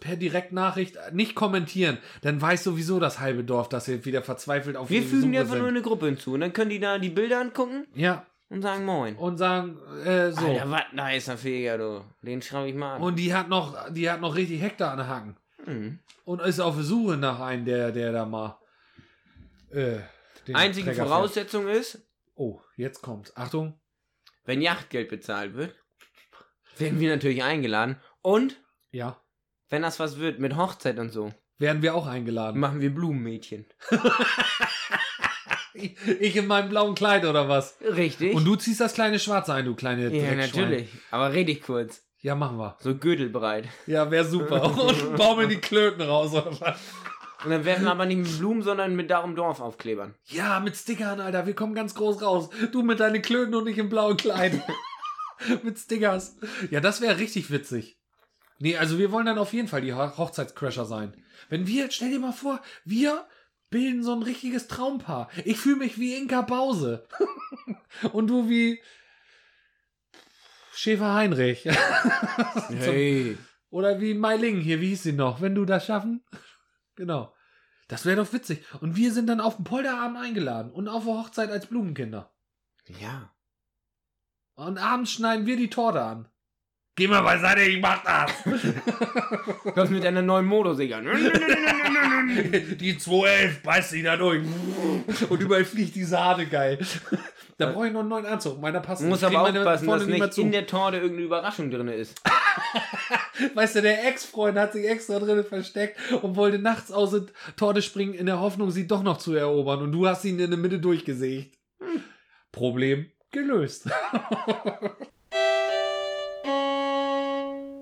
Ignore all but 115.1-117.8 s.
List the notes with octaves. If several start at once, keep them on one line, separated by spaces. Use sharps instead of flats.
G4 E5
D5
C#4